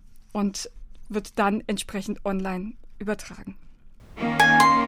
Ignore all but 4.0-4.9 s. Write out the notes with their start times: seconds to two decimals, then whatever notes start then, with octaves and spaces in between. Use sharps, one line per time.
4.19 D#3 A#3 C#4
4.40 G#5
4.60 C6